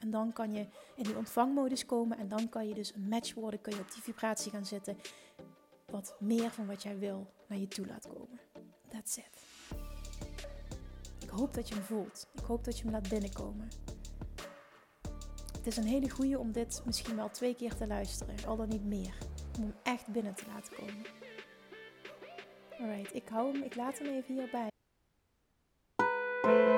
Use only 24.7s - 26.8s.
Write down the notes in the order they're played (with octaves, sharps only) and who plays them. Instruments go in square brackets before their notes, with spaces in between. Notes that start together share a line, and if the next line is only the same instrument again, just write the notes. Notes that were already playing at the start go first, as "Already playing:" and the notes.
[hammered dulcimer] B4
[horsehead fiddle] A3 B4 [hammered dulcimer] C5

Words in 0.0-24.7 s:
En dan kan je in die ontvangmodus komen. En dan kan je dus een match worden. Kun je op die vibratie gaan zitten. Wat meer van wat jij wil naar je toe laat komen. That's it. Ik hoop dat je hem voelt. Ik hoop dat je hem laat binnenkomen. Het is een hele goede om dit misschien wel twee keer te luisteren. Al dan niet meer. Om hem echt binnen te laten komen. Alright, ik hou hem, ik laat hem even hierbij.